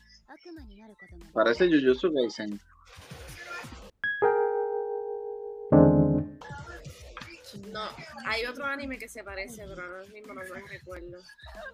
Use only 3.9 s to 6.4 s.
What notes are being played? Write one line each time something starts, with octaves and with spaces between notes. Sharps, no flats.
G#6
G#4 A#4 G5
E2 D3 D#3 G#3 C4 D4